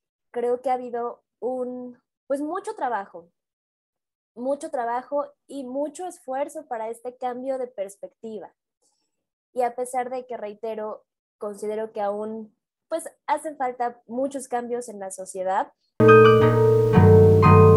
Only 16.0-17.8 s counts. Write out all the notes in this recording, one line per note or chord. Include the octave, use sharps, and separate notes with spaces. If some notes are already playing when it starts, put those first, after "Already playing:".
Already playing: A#2 A3 D#4
D#6 G6
D6 F#6
A#2 A3 D#4
G2 D#3 F#3 A3
G2 D#3 F#3 A3 C6 D#6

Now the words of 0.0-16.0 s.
creo que ha habido un, pues mucho trabajo, mucho trabajo y mucho esfuerzo para este cambio de perspectiva. Y a pesar de que, reitero, considero que aún pues hacen falta muchos cambios en la sociedad.